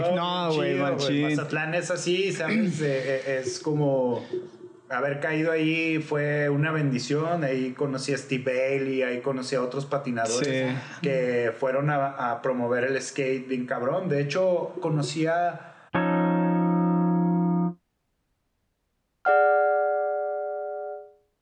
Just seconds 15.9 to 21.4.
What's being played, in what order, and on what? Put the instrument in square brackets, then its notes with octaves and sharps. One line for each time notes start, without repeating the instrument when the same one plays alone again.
[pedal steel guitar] F3 C#4 D#4 A4 C#5
[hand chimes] G#4 D5 F#5 F6